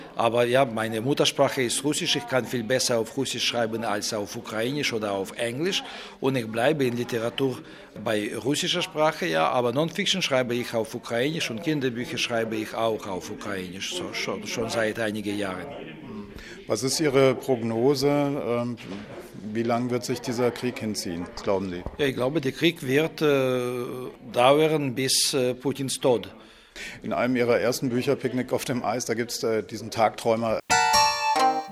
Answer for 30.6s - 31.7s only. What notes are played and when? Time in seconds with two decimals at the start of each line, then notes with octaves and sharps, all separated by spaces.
30.71 A#4 F#5 A5 B5
30.93 D5 A#5 C#6
31.36 D#3 C4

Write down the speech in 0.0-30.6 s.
Aber ja, meine Muttersprache ist Russisch. Ich kann viel besser auf Russisch schreiben als auf Ukrainisch oder auf Englisch und ich bleibe in Literatur bei russischer Sprache, ja, aber Non-Fiction schreibe ich auf Ukrainisch und Kinderbücher schreibe ich auch auf Ukrainisch, so, schon, schon seit einigen Jahren. Was ist Ihre Prognose? Ähm, wie lange wird sich dieser Krieg hinziehen, glauben Sie? Ja, ich glaube, der Krieg wird äh, dauern bis äh, Putins Tod. In einem ihrer ersten Bücher, Picknick auf dem Eis, da gibt es äh, diesen Tagträumer